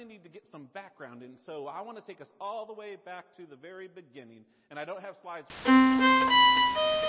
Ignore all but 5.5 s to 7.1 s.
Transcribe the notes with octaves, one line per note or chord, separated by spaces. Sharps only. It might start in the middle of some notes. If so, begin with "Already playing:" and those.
C4
C5
B5
D#5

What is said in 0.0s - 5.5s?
of need to get some background. And so I want to take us all the way back to the very beginning. And I don't have slides